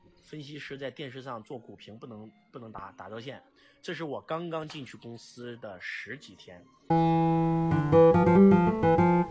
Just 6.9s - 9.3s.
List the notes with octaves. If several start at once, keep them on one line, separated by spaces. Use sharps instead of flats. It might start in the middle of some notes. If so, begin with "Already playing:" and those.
Already playing: E3
D3
E3
F3
F3
G3
F3
A3
E3
F3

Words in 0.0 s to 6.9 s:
分析师在电视上做股评，不能不能打打热线。这是我刚刚进去公司的十几天，